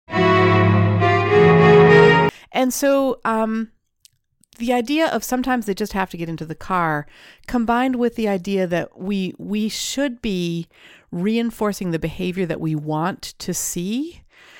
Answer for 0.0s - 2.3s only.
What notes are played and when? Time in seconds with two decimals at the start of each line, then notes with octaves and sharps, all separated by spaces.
0.11 G#2 F3 G#3 E4 F#4
0.99 F4 G4
1.28 F#2 C#3 E3 A3 F#4 G#4
1.58 F#4 G#4
1.87 G#4 A#4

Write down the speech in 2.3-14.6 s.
And so, um, the idea of sometimes they just have to get into the car combined with the idea that we we should be reinforcing the behavior that we want to see